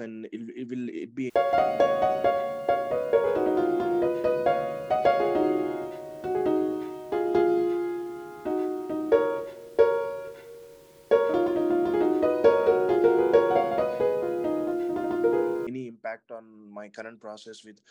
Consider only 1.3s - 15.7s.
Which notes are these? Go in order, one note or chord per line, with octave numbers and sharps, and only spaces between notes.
C#5 F5
F5
D#5 F#5
C#5 F5
D#5 F#5
C#5 F5
C#5 F5
B4 D#5
A#4 C#5
G#4 B4
D#4 F#4
D#4
F4
F4
B4 D#5
B4 D#5
C#5 F5
D#5 F#5
C#5 F5
F4 G#4
D#4 F#4
F#4
G#4
D#4 F#4
F4 G#4
F4 G#4
D#4 F#4
D#4
A#4 C#5
A#4 C#5
A#4 C#5
D#4
F4
F4
D#4
F4
F4
G#4
D#4 F#4
B4 D#5
A#4 C#5
F#4 A#4
F4 G#4
F#4 A#4
G#4 B4
A#4 C#5
F#5
C#5 F5
F5
B4 D#5
G#4 B4
F4
D#4
F4
D#4
F4
D#4
F4
A#4
G#4 B4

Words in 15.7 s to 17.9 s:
any impact on my current process with